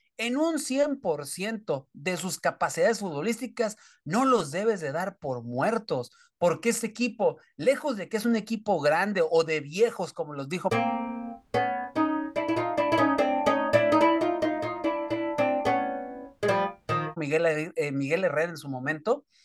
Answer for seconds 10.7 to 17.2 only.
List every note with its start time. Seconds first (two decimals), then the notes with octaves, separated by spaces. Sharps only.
10.71 A#3 C4
11.54 B3 C#4
11.96 C#4 D#4
12.36 D4 E4
12.48 E4
12.56 D#4 F4
12.77 D4 E4
12.92 E4
12.98 C#4 D#4
13.18 C4 D4
13.46 C#4 D#4
13.73 D4 E4
13.92 D#4
14.01 D4 E4
14.21 D#4 F4
14.42 D#4 F4
14.62 D#4 F4
14.84 D4 E4
15.10 D4 E4
15.38 C4 D4
15.65 B3 C#4
16.43 G#3
16.48 F3 G3
16.89 D#3 F3